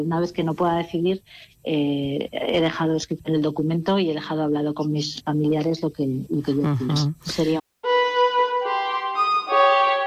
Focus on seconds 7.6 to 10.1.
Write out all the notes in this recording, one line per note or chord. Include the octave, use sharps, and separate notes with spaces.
B4
G4 C6
D#6
G4 C#5